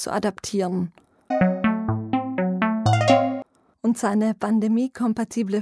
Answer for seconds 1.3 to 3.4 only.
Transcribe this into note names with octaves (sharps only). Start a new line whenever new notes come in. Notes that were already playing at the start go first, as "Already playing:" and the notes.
Already playing: C4 D#5 F#5
F#3
A3
A2
C4
F#3
A3
A2 F#5
F5
D#5
C4 C#5 F5